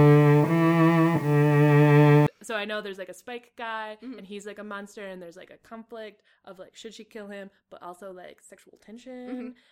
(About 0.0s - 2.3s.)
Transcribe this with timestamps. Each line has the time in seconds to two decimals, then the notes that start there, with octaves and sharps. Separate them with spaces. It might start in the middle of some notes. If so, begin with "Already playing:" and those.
Already playing: D3
0.46 E3
1.22 D3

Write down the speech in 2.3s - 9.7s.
so I know there's like a Spike guy, Mm-hmm. and he's like a monster, and there's like a conflict of like should she kill him, but also like sexual tension.